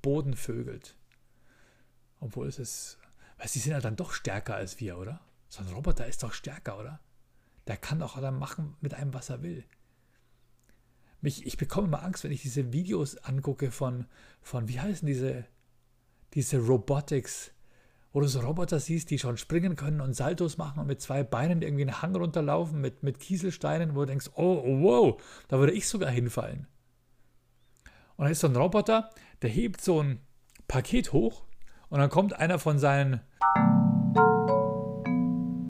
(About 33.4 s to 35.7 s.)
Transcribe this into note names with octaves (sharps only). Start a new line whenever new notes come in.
G5 A#5 D6 E6 F#6
A#2 D3 F3 F#3 A3 B3
A4 F#5 A#5 C6 F6
C#5 B5
F3 B3